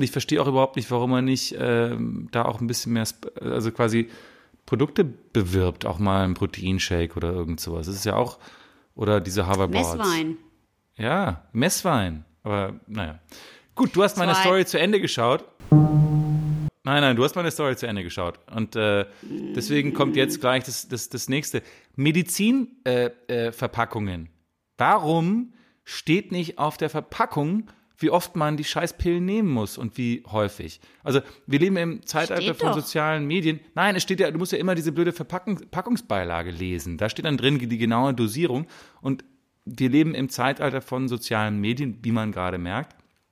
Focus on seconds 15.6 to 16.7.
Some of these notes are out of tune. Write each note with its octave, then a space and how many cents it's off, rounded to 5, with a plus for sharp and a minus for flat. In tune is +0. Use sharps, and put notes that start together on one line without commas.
D#3 -40